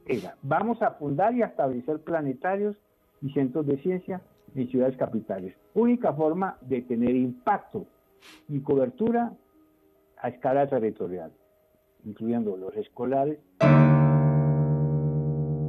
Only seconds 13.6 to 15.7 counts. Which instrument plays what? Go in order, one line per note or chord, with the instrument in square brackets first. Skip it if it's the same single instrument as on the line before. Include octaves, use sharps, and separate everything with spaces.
[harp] D#2 D3 E5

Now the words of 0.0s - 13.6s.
vamos a fundar y establecer planetarios y centros de ciencia en ciudades capitales. Única forma de tener impacto y cobertura a escala territorial, incluyendo los escolares